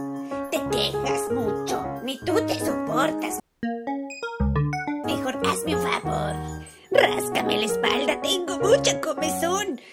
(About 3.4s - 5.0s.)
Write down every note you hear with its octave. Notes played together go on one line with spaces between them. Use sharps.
A#3
C#4
D#7
A#4
C#2
D3
F#5
D4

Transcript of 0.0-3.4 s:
Te quejas mucho, ni tú te soportas.